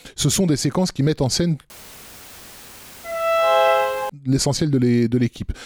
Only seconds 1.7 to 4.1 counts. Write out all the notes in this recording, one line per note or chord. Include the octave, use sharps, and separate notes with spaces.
E5
G#4 C5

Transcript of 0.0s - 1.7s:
Ce sont des séquences qui mettent en scène